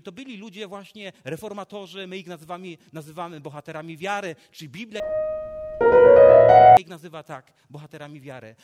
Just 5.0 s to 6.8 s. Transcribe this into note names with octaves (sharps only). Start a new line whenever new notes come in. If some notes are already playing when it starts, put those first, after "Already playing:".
Already playing: D#5
A#4
B4
C#5
D#5
E5
F#5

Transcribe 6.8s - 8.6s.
ich nazywa tak, bohaterami wiary.